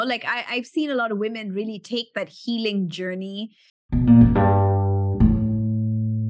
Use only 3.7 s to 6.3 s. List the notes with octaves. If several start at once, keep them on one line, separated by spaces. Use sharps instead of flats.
B2
A#2
F#2
G2
A2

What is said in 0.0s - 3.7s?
Like I, i've seen a lot of women really take that healing journey.